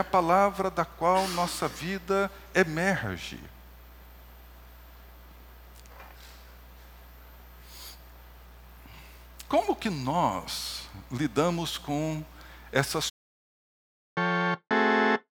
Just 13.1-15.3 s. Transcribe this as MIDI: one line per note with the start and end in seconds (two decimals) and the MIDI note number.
14.17 14.54 53
14.17 14.54 69
14.17 14.54 73
14.17 14.54 79
14.71 15.15 57
14.71 15.15 60
14.71 15.15 66
14.71 15.15 68
14.71 15.15 69
14.71 15.15 76